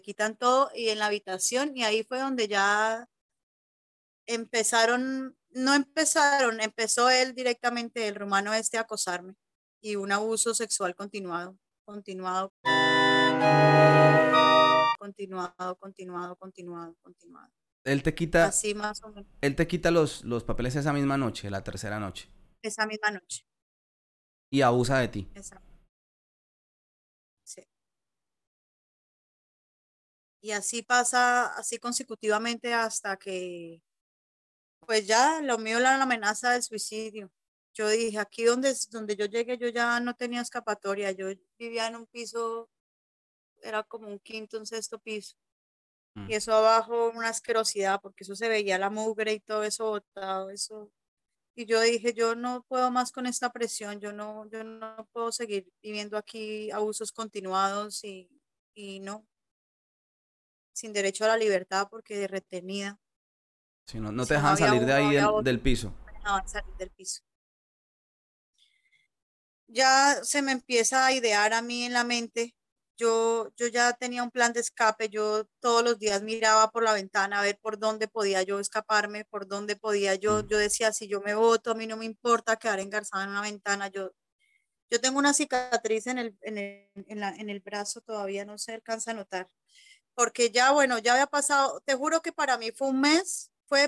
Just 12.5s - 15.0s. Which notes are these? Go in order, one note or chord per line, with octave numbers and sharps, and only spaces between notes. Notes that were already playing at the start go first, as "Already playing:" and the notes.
C3 D#3 B4 B5 A6
D3 D#5 G#5
A#5 D6 D#6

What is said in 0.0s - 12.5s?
quitan todo y en la habitación y ahí fue donde ya empezaron, no empezaron, empezó él directamente, el rumano este, a acosarme y un abuso sexual continuado, continuado,